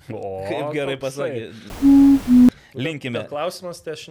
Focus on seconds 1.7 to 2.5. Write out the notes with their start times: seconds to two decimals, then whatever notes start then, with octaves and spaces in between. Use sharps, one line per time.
1.82 C#4
2.27 B3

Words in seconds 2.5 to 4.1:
Linkime. Bet klausimas, tai aš